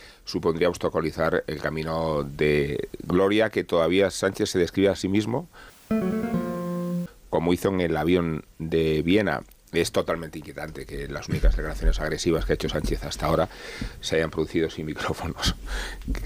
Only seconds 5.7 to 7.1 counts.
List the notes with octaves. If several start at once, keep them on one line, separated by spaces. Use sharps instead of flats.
A3
F#3
A3
A#3
F3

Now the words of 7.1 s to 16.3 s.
como hizo en el avión de Viena es totalmente inquietante que las únicas declaraciones agresivas que ha hecho Sánchez hasta ahora se hayan producido sin micrófonos